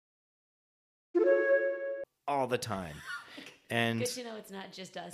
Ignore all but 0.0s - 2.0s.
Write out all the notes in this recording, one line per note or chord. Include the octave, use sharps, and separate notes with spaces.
F4
A4
C#5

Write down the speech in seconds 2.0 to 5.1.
all the time. And Good to know it's not just us.